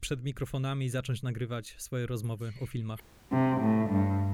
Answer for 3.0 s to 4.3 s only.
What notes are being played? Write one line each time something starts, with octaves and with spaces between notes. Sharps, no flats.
C3
A2
G2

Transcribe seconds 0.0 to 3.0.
przed mikrofonami i zacząć nagrywać swoje rozmowy o filmach?